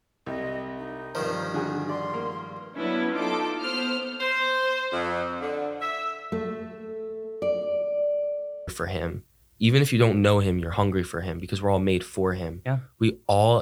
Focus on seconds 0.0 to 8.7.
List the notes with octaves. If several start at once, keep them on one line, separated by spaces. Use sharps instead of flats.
C2 D#5
D#4
G2 D#3 F3 A#4 C5
D3 F#4 G#4
D5 C6
A#3 A#4
F#3 B3 C#4 D4 E4 B4
D#4 F4 A4 D6
B3 C5 F6
C5
F2
D3
E5
A3
D5